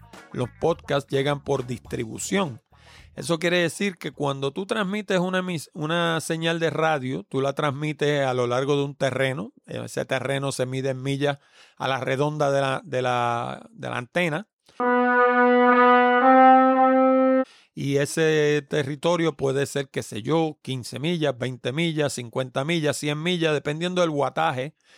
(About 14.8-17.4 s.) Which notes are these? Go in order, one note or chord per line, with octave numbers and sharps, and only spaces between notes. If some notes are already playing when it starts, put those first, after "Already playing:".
Already playing: B3
B3
C4
C4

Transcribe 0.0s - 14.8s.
los podcasts llegan por distribución. Eso quiere decir que cuando tú transmites una, una, señal de radio, tú la transmites a lo largo de un terreno. Ese terreno se mide en millas a la redonda de la, de la, de la antena.